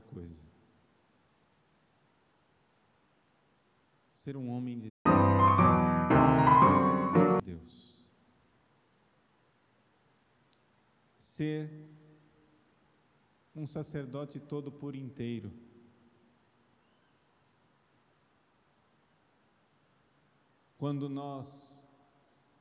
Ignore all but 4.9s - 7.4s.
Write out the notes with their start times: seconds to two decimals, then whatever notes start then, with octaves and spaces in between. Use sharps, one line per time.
5.05 G2 E3 G3 C4 D#6
5.39 C6
5.48 C#6
5.58 E2 B2 F#3 D6
6.10 D2 C3 D#3
6.38 A#5
6.47 B5
6.55 C6
6.62 F#2 D3 G3 C4 C#6
7.13 D3 F#3 A#3 D4